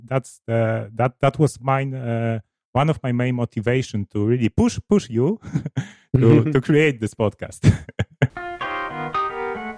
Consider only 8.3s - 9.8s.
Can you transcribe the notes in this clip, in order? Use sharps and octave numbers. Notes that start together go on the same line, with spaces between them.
F4
D#4 F4 G4 C5 C#5
D#3 B3 F4
D#4 G4 D#6
B3 G4 A#4
G#3 A3 F#5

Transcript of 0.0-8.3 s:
That's the that that was mine. Uh, one of my main motivation to really push push you to to create this podcast.